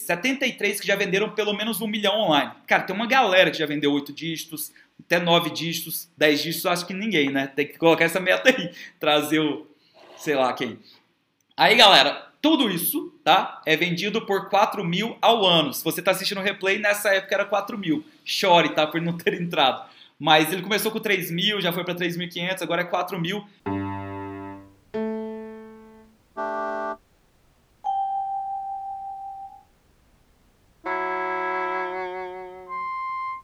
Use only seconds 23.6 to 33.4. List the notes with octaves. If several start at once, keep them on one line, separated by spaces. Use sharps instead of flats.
G2
A3
A3 D4 G4
G5 G#5
F#3 E4
C6